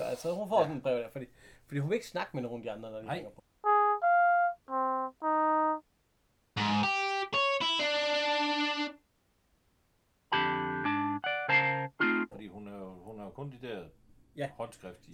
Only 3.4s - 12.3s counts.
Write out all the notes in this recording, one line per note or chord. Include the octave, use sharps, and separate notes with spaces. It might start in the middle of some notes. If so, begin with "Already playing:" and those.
G#4
F5
C4
D#4
G#2
G4
C#5
E4
D4
F2 G#2 D3 G4 A5 B5
G#2 D4 A5
D5 F#5
C#3 A#4 C5 F5 A5 A#5
A3 A#3 C4 D#4 F4 G#4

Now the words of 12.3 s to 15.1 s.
fordi hun er jo, hun er jo kun de der Ja. håndskrift i.